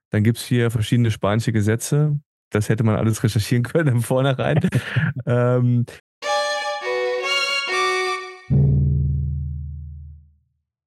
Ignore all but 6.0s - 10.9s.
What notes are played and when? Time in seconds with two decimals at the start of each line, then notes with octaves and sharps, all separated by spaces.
6.23 D5 G#5
6.82 F#4 B4
7.23 C#5 F6
7.67 F#4 D6
8.50 D#2 A#2 C#3 G3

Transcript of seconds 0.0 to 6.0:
dann gibt es hier verschiedene spanische Gesetze, das hätte man alles recherchieren können im Vornherein, ähm,